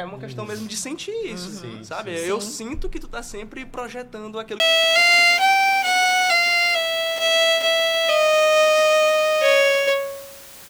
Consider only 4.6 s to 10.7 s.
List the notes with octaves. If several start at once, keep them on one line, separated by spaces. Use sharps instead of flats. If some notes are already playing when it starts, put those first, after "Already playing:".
Already playing: E5
F5
G5
F#5
F5
E5
E5
E5
D#5
C#5